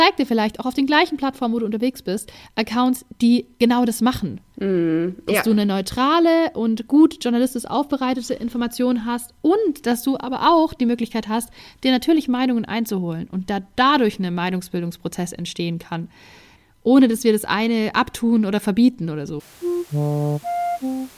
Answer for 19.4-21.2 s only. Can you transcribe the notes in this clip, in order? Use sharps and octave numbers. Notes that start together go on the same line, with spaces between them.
F4
D3
F5
C4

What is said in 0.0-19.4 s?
zeige dir vielleicht auch auf den gleichen Plattformen, wo du unterwegs bist, Accounts, die genau das machen. Dass ja. du eine neutrale und gut journalistisch aufbereitete Information hast und dass du aber auch die Möglichkeit hast, dir natürlich Meinungen einzuholen und da dadurch ein Meinungsbildungsprozess entstehen kann, ohne dass wir das eine abtun oder verbieten oder so.